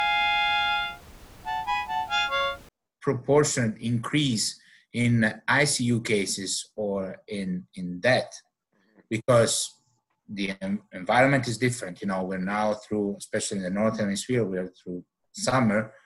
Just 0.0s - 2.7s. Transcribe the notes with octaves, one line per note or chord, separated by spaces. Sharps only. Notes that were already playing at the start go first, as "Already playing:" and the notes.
Already playing: F5 G#5
F#5 A5
G#5 B5
F#5 A5
F5 G#5
C#5 F5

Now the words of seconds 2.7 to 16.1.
proportionate increase in ICU cases or in, in death because the environment is different. You know, we're now through, especially in the Northern Hemisphere, we're through summer.